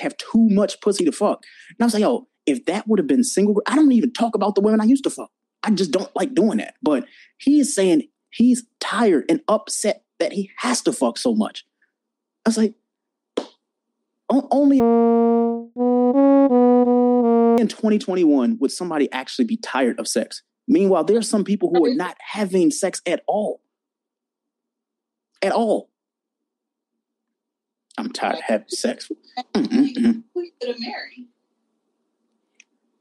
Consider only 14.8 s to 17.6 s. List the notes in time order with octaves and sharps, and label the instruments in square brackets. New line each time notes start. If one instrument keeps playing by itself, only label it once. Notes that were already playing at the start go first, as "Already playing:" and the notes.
Already playing: [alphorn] A#3
B3
C#4
B3
B3
A#3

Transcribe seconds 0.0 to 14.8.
have too much pussy to fuck. And I was like, yo, if that would have been single, I don't even talk about the women I used to fuck. I just don't like doing that. But he is saying he's tired and upset that he has to fuck so much. I was like, only